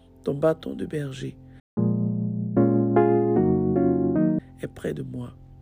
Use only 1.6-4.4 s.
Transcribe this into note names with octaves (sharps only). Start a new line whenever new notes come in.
A#2 F3 G#3
A#2 G#3 C#4 F4
F4 G#4
F2 C#3 F#3 A#3 D#4 F#4
C#4 F4
D#3 F#3 A#3 D#4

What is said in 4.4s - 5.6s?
est près de moi.